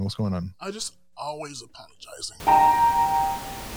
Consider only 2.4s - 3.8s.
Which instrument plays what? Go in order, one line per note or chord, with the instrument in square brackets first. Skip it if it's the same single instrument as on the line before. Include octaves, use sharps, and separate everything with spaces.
[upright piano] G5 A#5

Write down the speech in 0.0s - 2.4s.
What's going on? I just always apologizing.